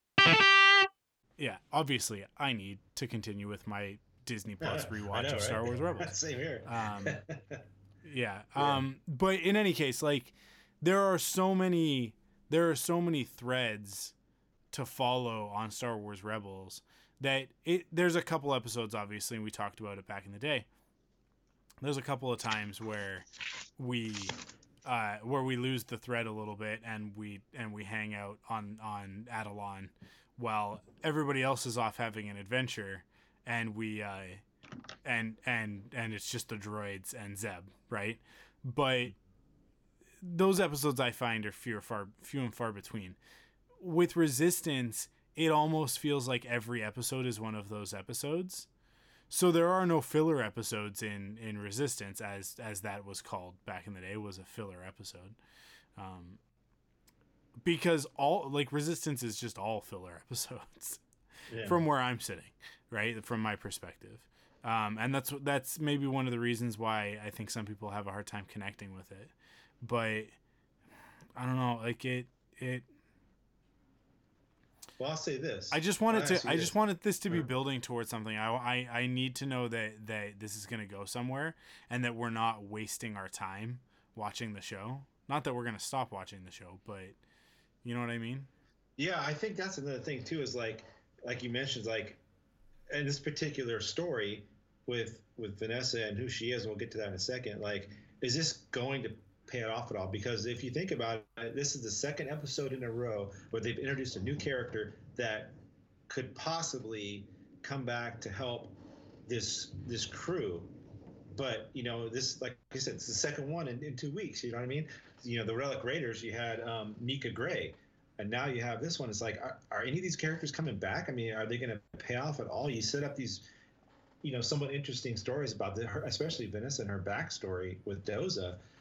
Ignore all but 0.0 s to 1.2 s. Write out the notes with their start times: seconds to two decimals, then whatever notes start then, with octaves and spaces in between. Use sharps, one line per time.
0.18 G4
0.26 E3
0.33 A4
0.41 G4